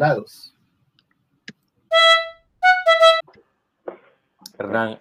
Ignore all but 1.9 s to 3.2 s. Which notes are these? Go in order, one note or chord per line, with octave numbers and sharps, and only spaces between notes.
E5
F#5
E5
E5